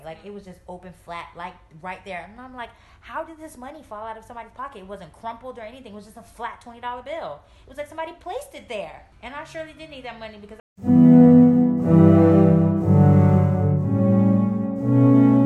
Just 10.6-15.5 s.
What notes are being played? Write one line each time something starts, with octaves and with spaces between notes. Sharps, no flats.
G2 E3 B3
G2 E3 G3
G2 D3 F#3
A2 G3 C#4
B2 A3 C#4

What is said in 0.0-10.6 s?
Like it was just open flat, like right there. And I'm like, "How did this money fall out of somebody's pocket? It wasn't crumpled or anything. It was just a flat twenty dollar bill. It was like somebody placed it there." And I surely didn't need that money because